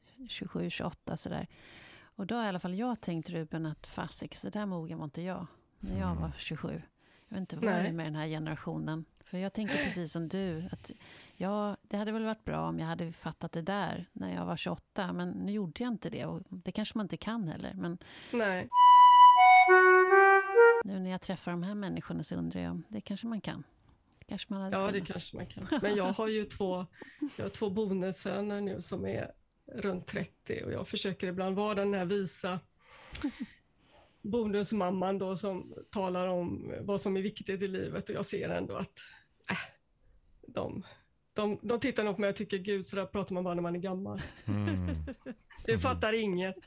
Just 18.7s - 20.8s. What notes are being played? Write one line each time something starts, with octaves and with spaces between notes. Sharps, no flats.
B5
F#5
F#4
G4
A#4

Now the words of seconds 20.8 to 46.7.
nu när jag träffar de här människorna så undrar jag, det kanske man kan kanske man hade Ja, kunnat. det kanske man kan. Men jag har ju två, jag har två bonussöner nu som är runt 30 och jag försöker ibland vara den här visa bonusmamman då som talar om vad som är viktigt i livet och jag ser ändå att äh, de de, de tittar nog på mig och tycker, gud, så där pratar man bara när man är gammal. Mm. du fattar inget.